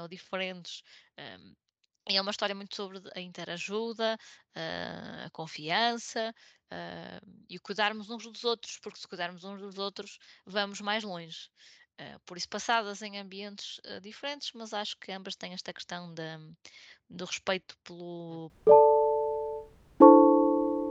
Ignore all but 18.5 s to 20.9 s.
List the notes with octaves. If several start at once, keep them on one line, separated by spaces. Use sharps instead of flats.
A4 D5 A5
D4 E4 A4 C5 A5 C#6